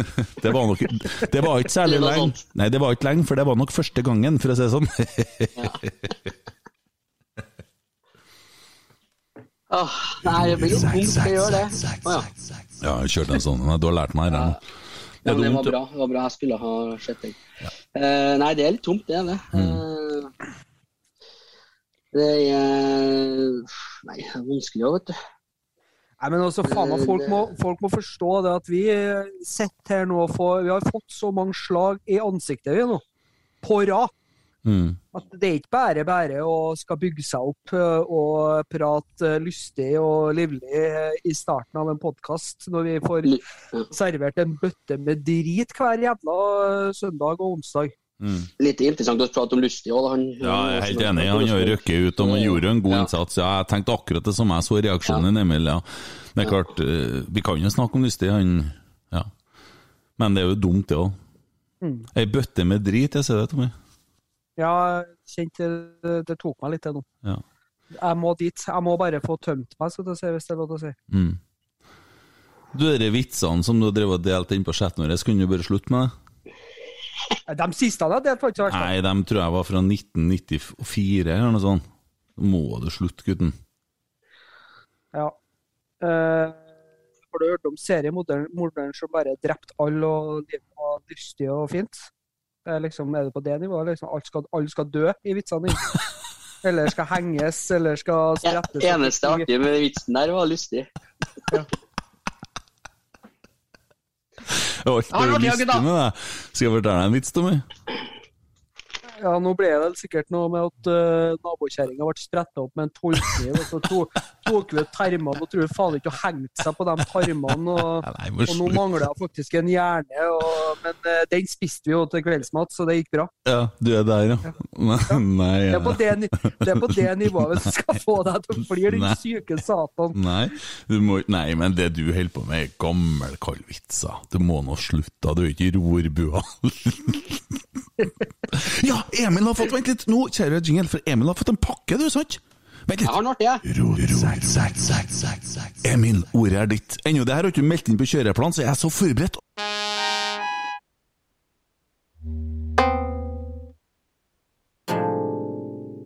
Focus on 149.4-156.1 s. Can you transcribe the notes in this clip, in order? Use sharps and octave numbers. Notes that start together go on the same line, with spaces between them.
G#3 G#5
G5 A#5
G#5 B5
D#2
B3 C4
A2 C3 F3 G3 G#3 D4